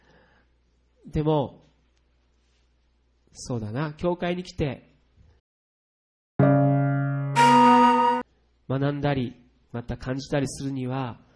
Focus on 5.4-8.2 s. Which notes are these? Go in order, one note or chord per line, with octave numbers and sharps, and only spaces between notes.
C#3 D5
B3 A#5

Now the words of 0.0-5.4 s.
でも、そうだな、教会に来て